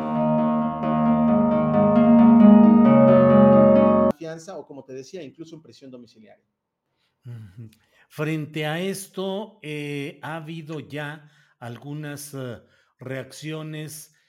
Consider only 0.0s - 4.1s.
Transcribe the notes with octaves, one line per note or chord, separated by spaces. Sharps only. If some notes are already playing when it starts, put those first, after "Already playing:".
Already playing: D#2 A#3
D#3
D#2
A#3
D#2
A#3
G#2
D#3
G#2
A#3
G#2
G#3
D#4
C#3
F#2
G#3
D#4
C#4